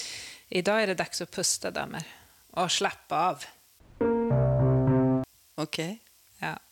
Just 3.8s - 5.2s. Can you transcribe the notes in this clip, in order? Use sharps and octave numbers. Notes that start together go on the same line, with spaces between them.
A#3
C2
C3
C3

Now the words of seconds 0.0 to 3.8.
I dag er det dags å puste, damer. Og slappe av.